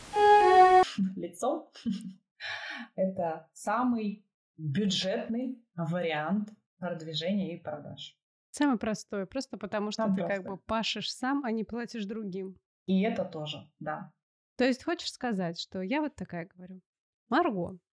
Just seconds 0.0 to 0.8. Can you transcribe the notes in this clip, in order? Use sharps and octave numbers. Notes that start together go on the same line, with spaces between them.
G#4
F#4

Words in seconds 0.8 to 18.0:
лицом– это самый бюджетный вариант продвижения и продаж. Самый простой, просто потому что Самый ты простой. как бы пашешь сам, а не платишь другим. И это тоже, да. То есть хочешь сказать, что я вот такая говорю. Марго,